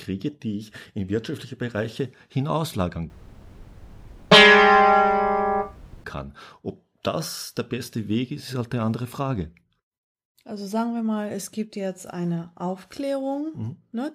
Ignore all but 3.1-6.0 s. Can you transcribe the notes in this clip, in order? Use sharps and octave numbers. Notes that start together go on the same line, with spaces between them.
G3 G#3